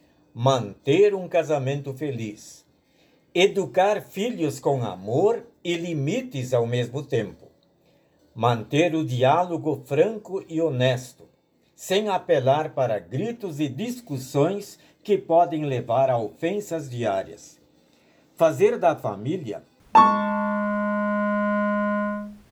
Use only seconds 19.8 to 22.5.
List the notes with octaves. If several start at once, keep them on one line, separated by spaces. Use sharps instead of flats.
G#3 A5 C#6